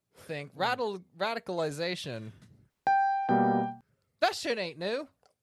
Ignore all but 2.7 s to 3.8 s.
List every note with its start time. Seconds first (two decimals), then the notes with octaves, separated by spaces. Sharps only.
2.87 G5
3.29 B2 G3 A#3 G5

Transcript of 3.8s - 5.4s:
that shit ain't new.